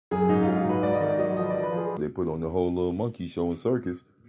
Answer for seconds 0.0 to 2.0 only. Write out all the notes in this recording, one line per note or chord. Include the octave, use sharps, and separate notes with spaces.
F#2 G#4
G#2 D#4
F#3 F4
D#4
G#2 B4
G#2 D5
D#5
D#3 D5
F#3 D#5
F3 D#5
B4
F3 D5
B4
F3 G#4